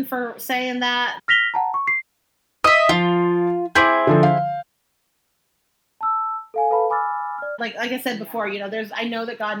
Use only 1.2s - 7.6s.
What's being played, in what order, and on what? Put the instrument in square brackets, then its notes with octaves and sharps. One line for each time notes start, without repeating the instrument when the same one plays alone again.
[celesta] F6 A#6 B6 F7 G7
F#5 A5 A#5
C#6
C7
[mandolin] D#5 E5 [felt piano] D#6
[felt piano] F3 [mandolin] F4
[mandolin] C4 E4 G#4 [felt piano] D6 G6
[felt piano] D3 F3 A4
F5
[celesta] A5 E6
A4 F5 G#5
A4 B4 F5 A5 B5
G#5 B5 D6 E6 F6 A6
D5 F6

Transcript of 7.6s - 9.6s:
Like like I said before, you know, there's I know that God